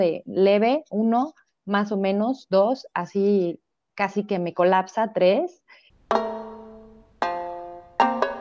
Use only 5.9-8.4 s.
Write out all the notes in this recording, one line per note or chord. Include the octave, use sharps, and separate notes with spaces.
A3 A#4
F3
A#3 C4 A#5
B4 C#5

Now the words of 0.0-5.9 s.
De leve, uno, más o menos, dos, así casi que me colapsa, tres.